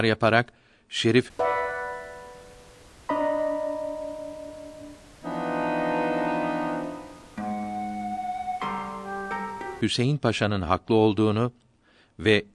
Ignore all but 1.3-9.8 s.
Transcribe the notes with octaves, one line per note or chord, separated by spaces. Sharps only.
B4 D5 E5 F#5
D4 D5 D#5 A#5 B5
E3 F3 B3 D4 D#4
G#2 F#5
G3 A4 A#5 C6
G4
A4 A#5
F#4 G4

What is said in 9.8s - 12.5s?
Hüseyin Paşa'nın haklı olduğunu ve